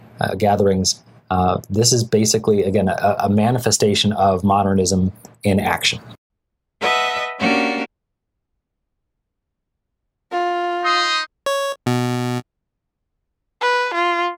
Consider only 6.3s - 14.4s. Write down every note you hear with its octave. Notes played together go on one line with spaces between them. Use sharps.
B4 D#5 E5 F#5 A5
A#3 C#4 D4 F#4 G4
F4
D#4 C6 D#6
C#5
B2
B4
F4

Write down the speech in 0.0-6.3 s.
uh, gatherings, uh, this is basically, again, a, a manifestation of modernism in action.